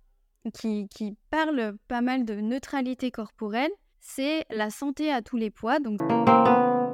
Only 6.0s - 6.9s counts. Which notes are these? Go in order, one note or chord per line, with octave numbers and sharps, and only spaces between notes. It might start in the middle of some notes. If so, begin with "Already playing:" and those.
Already playing: C#3 E3 A3
A#3
A#3 C4
B3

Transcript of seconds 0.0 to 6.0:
qui, parle pas mal de neutralité corporelle, c'est la santé à tous les poids, donc